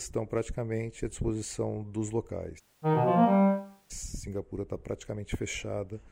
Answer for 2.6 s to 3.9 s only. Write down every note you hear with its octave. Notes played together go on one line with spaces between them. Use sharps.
D#3
B2
F3
A#3
G3